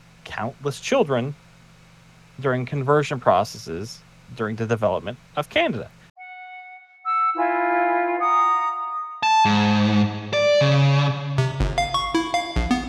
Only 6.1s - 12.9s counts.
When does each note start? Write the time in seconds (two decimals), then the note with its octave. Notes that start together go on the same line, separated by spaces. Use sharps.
6.15 F#5
7.04 F#5 E6
7.35 E4 F4 B4 G#5
8.18 F#5 A#5 D#6
9.23 A5
9.45 G#2
10.33 D5
10.61 C#3
11.38 C3
11.60 G1
11.78 F5
11.94 C#6
12.15 E4
12.34 F5
12.56 A#1
12.71 B3